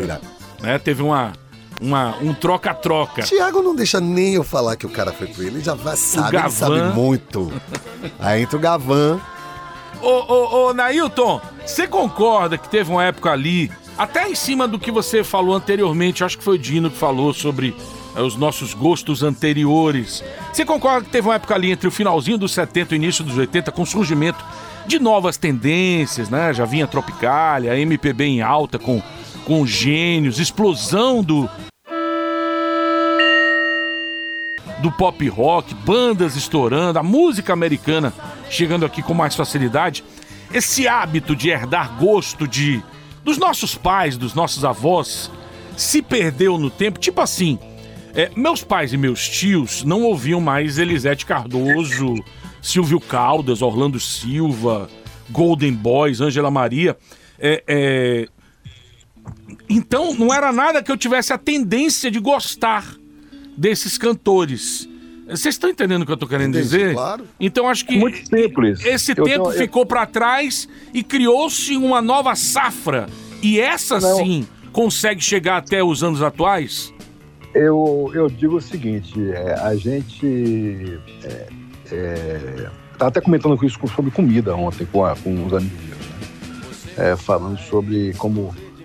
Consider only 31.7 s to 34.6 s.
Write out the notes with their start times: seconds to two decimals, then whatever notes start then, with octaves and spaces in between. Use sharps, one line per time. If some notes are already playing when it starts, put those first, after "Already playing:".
31.89 E4 D5
33.19 A#6 F7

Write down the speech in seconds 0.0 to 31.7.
Ira. Né? Teve uma, uma, um troca-troca. Tiago não deixa nem eu falar que o cara foi com ele, ele já vai, sabe, Gavan. sabe muito. Aí entra o Gavan. Ô, ô, ô, Nailton, você concorda que teve uma época ali, até em cima do que você falou anteriormente, acho que foi o Dino que falou sobre é, os nossos gostos anteriores. Você concorda que teve uma época ali entre o finalzinho dos 70 e o início dos 80 com o surgimento de novas tendências, né? Já vinha Tropicália, MPB em alta com, com gênios, explosão do,